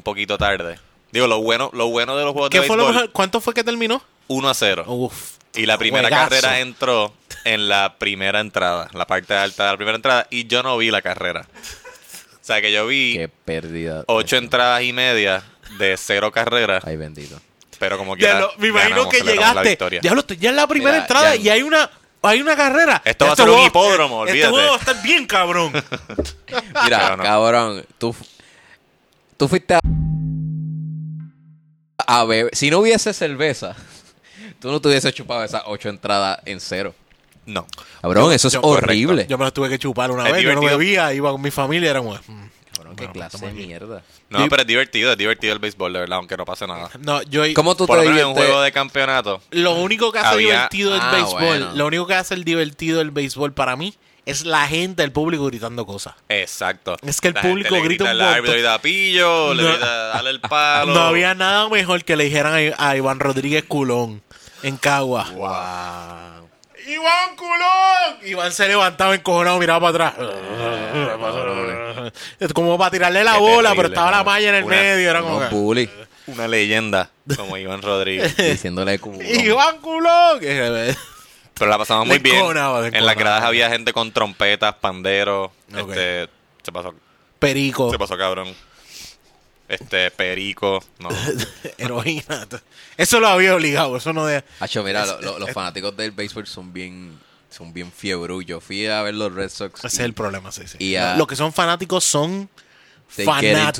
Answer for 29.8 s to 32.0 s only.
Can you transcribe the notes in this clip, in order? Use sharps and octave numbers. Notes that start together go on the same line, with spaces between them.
D#3 C4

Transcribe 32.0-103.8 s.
a beber. Si no hubiese cerveza, tú no te hubieses chupado esas ocho entradas en cero. No. Cabrón, eso es Yo- horrible. Yo me lo tuve que chupar una Es vez. Yo no divertido. bebía, iba con mi familia. Era como, mm, cabrón, Qué no, clase de mierda. No, pero es divertido, es divertido el béisbol, de verdad, aunque no pase nada. No, yo ¿Cómo tú Por te en un juego de campeonato. lo único que hace Había- divertido el Ah, béisbol, bueno. lo único que hace el divertido el béisbol para mí es la gente, el público gritando cosas. Exacto. Es que el La gente público le grita un árbitro y da pillo, le No. grita, dale el palo. No había nada mejor que le dijeran a, a Iván Rodríguez Culón en Cagua. Wow. ¡Iván Culón! Iván se levantaba encojonado, miraba para atrás. Es como para tirarle la Qué bola, terrible, pero estaba la malla en el Una- medio. Era como bullies Una leyenda como Iván Rodríguez. diciéndole culo. ¡Iván Culón! Pero la pasamos muy Le bien. le En las gradas había gente con trompetas, panderos. Ok. Este, se pasó, Perico, se pasó cabrón. Este, perico. No. heroína. Eso lo había obligado. Eso no de. Hacho, mira, lo- lo- los fanáticos del béisbol son bien, son bien fiebrú. Yo fui a ver los Red Sox. Ese es el problema, sí, sí. Y, Los que son fanáticos son they get fanáticos.